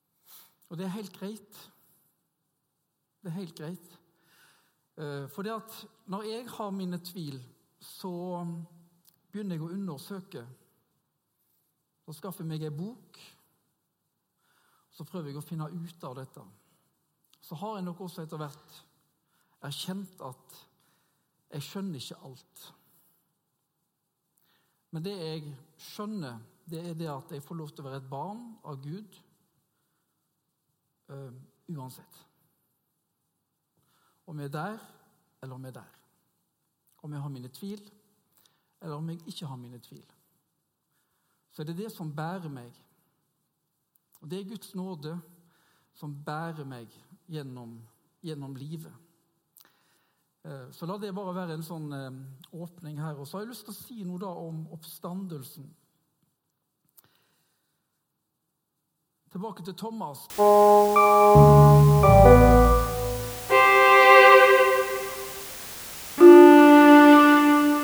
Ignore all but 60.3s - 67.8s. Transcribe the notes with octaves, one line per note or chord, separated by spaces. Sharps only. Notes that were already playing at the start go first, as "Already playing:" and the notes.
G#3
G#3 D6
D2
A1 G3 D6
B3
G4 C5
D4 F4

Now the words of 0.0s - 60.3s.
Og det er helt greit. Det er helt greit. Eh, For det at når jeg har mine tvil, så begynner jeg å undersøke. Så skaffer jeg meg ei bok, så prøver jeg å finne ut av dette. Så har jeg nok også etter hvert erkjent at jeg skjønner ikke alt. Men det jeg skjønner, det er det at jeg får lov til å være et barn av Gud øh, uansett. Om jeg er der, eller om jeg er der. Om jeg har mine tvil, eller om jeg ikke har mine tvil. Så er det det som bærer meg. Og det er Guds nåde som bærer meg gjennom, gjennom livet. Eh, så la det bare være en sånn eh, åpning her. Og så har jeg lyst til å si noe da om oppstandelsen. Tilbake til Thomas.